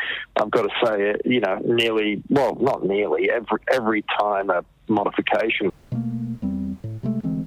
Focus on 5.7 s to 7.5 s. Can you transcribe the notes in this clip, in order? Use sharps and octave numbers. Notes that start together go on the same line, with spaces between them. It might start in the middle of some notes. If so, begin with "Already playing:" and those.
B2 A3 A#3
E2 G3 C4
A2
C3 G#3 A3
D2 E3 G#3 C4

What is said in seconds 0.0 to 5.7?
I've got to say, you know, nearly, well, not nearly, every, every time a modification